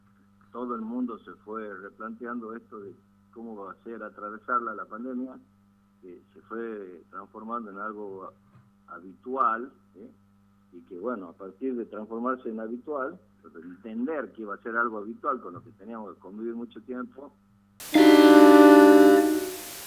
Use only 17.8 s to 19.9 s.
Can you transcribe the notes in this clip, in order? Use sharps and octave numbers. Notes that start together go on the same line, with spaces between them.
D4 D#4 F#4 G4 F5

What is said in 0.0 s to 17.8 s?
todo el mundo se fue replanteando esto de cómo va a ser atravesarla la pandemia, que se fue transformando en algo habitual, ¿eh? y que bueno, a partir de transformarse en habitual, de entender que iba a ser algo habitual con lo que teníamos que convivir mucho tiempo,